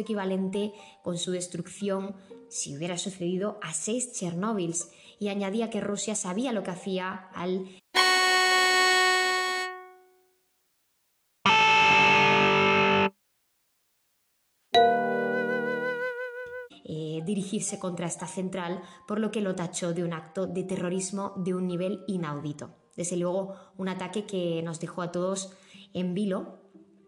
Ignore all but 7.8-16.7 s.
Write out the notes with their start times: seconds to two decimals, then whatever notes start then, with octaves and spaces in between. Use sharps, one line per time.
7.95 F#4 C#6
11.46 G3 A4
14.74 D#3 G3 A#3 A#4 B4 F5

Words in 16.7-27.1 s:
eh, dirigirse contra esta central, por lo que lo tachó de un acto de terrorismo de un nivel inaudito. Desde luego, un ataque que nos dejó a todos en vilo.